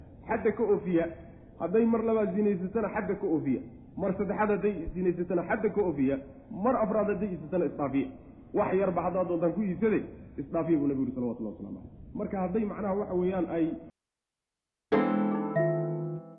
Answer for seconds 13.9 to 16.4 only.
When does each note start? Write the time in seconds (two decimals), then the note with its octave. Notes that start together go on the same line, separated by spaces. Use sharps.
14.92 E3 G#3 B3 C4 D4 A4 C5 F5
15.31 D#4 G#4
15.56 D#3 F4 E5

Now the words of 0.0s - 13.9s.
xadda ka oofiya hadday mar labaad zinaysatana xadda ka oofiya mar saddexaad hadday zinaysatana xadda ka oofiya mar afraad hadday iisatana isdhaafiya. Wax yarba haddaad doontaan ku iibsaday isdhaafiya buu nabigu yuri salawatullah waslamu caleyh marka hadday macnaha waxa weeyaan ay